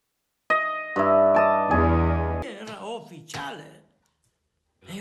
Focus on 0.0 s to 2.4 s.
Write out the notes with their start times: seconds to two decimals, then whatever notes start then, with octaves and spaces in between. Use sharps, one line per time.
0.50 D#5
0.96 G2 E4
1.34 D#5 A5 D6
1.71 E2 G#4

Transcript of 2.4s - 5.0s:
era ufficiale. E